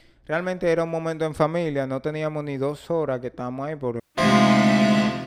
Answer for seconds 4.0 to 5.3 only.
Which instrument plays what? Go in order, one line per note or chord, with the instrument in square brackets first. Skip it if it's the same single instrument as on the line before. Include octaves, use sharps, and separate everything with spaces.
[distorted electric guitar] D2 [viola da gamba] C3 D#4 [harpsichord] F3 [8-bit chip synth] G#3 E5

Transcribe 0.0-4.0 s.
Realmente era un momento en familia, no teníamos ni dos horas que estábamos ahí, porque